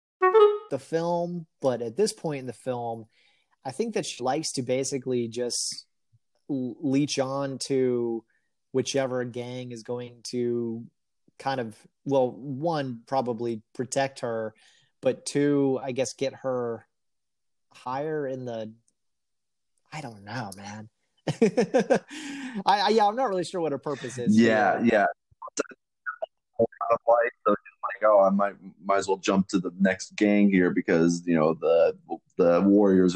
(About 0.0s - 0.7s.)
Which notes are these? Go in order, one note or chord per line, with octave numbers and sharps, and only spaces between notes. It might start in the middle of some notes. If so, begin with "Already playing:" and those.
F#4
A4
G#4